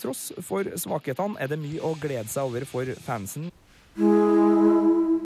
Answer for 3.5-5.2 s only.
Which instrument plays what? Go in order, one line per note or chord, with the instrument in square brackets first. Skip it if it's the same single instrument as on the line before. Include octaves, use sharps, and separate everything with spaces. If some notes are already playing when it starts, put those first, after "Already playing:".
[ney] G#3 [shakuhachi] E4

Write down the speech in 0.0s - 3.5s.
tross for svakhetene er det mye å glede seg over for fansen